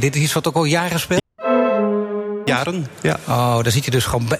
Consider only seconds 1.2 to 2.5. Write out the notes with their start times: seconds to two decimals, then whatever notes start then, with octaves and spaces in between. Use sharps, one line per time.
1.42 B3 A4 C5 E5
1.75 G#3